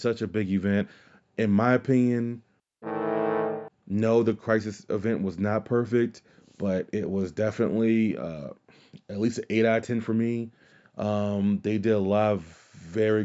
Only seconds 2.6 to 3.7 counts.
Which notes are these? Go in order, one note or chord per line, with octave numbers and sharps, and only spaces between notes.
A2 D#3 E3 A3